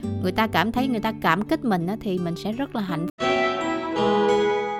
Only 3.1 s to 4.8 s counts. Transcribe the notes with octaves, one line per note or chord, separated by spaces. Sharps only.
F#3 B3 C#4 E5 G5
E4 A#5
E3 G#3 G#4 B4
F#5 G#5